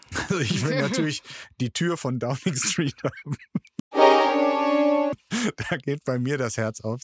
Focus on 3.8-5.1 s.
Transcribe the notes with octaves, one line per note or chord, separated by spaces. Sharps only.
C#4 D#4 G4 G#4 A#4 D#5
C#4 D4 C#5